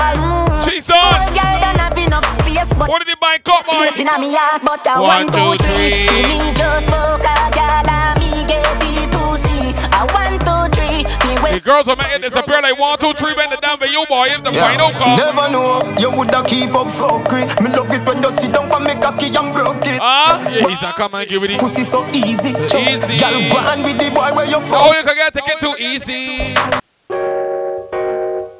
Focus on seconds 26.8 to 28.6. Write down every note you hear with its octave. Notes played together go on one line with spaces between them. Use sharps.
F#4 G4 A#4 C#5 D#5 G5
F#4 A#4 C5 D#5 F#5 G5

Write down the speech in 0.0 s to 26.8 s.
Mm. She's on. Old gal don't have enough space, but What did he buy cup boy? space inna me heart. But I One, two, three. three. See me just fuck a and me get the pussy. I three. Me The when girls are making disappear like one, two, three, bend it down for you, boy. If the Yeah. final call. Never know you woulda keep up fuckery. Me love it when you sit down for me cocky and broke it. Ah, yeah, he's not come and give it. in. Pussy so easy. Easy. Girl, go on with the boy where you Oh, from. you can get ticket too easy.